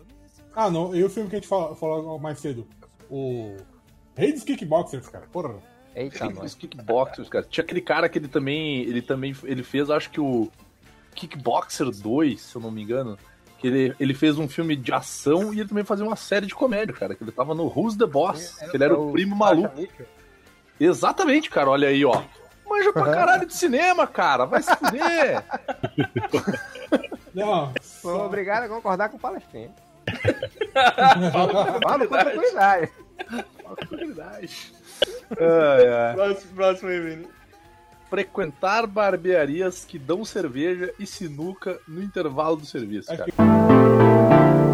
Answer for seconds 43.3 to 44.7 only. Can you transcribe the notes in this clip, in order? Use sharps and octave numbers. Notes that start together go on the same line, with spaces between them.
G2 E3 A3
A#2 A3 C4 G4
A#2 A3 E4 G4
D3 F3 A#3 E4 G4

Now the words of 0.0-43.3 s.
Ah, não. E o filme que a gente falou, falou mais cedo? O. Rei dos Kickboxers, cara. Porra. Eita, Os nós. kickboxers, cara. Tinha aquele cara que ele também. Ele também. Ele fez, acho que o. Kickboxer 2, se eu não me engano. Que ele, ele fez um filme de ação e ele também fazia uma série de comédia, cara. Que ele tava no Who's the Boss. que ele era o primo maluco. Exatamente, cara. Olha aí, ó. Manja pra caralho de cinema, cara. Vai se fuder. Não. Sou só- obrigado a concordar com o Palestino. Fala Fala com tranquilidade. Ai, ai. Próximo, próximo aí, Vini. Frequentar barbearias que dão cerveja e sinuca no intervalo do serviço, cara.